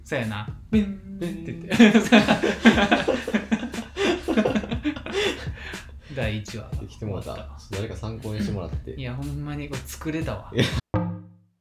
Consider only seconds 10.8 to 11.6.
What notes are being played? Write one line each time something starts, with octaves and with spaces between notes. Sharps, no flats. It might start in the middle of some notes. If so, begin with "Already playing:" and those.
G#2 F3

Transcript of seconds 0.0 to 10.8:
そうやな。ビンビンって言って。第1話。できてもらった。誰か参考にしてもらって。いや、ほんまにこれ作れたわ